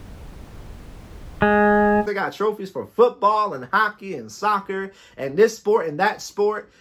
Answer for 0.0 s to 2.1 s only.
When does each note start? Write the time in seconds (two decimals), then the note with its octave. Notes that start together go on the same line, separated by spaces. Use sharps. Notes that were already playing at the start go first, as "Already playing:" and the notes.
1.42 G#3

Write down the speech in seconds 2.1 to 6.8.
They got trophies for football and hockey and soccer and this sport and that sport.